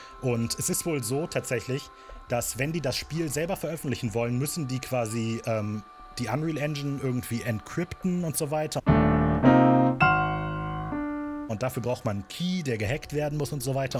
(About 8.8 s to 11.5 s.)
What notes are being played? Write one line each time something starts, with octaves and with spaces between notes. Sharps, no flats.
D#1 A3 D4
C3 A#3 C4 D#4 F4
G#1 F#5 C6 F6 E7
D4